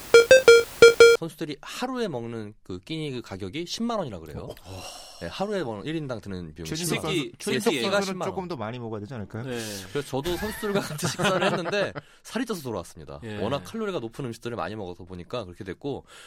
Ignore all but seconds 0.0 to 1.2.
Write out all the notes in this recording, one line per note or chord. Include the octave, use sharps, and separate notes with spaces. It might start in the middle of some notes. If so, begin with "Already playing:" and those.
A#4
C5
A#4
A#4
A#4